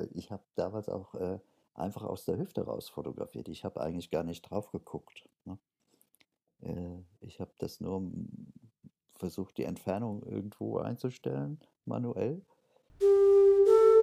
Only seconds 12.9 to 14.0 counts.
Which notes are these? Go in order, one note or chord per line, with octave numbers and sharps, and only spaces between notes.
G4
A4